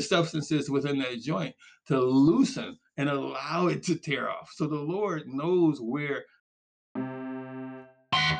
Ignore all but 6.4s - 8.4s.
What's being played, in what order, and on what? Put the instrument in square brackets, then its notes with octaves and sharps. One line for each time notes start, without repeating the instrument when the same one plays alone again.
[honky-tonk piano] C3
[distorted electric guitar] D#2 C6 [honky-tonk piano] F#5 F#6